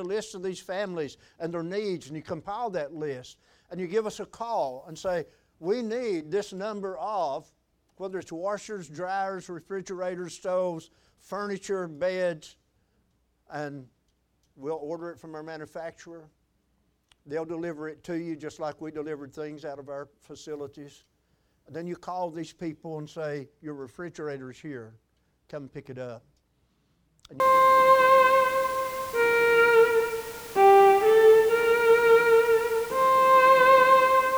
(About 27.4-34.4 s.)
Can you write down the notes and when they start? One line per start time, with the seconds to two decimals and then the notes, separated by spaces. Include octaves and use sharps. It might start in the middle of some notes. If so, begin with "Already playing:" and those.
Already playing: C5
29.15 A#4
30.57 G4
31.04 A4
31.51 A#4
32.93 C5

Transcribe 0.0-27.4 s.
a list of these families and their needs, and you compile that list, and you give us a call and say, We need this number of, whether it's washers, dryers, refrigerators, stoves, furniture, beds, and we'll order it from our manufacturer. They'll deliver it to you just like we delivered things out of our facilities. Then you call these people and say, Your refrigerator's here. Come pick it up. And